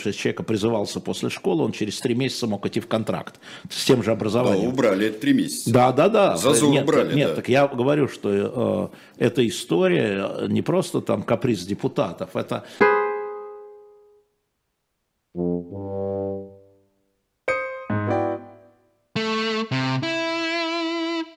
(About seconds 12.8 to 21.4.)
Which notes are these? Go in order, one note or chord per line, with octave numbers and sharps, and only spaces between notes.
G#4 B4 C5
F2
G2
C5 D#6 C#7
G#2
B3 E4 F#4 D5 G5
A3
C3
E4